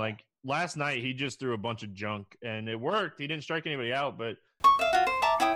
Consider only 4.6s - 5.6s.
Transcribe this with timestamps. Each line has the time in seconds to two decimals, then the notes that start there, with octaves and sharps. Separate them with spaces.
4.64 C#6
4.79 E5 F5
4.93 F4 F#4
5.07 C5
5.22 E5 A5 A#5 D6
5.40 E4 C#5 G5 D#6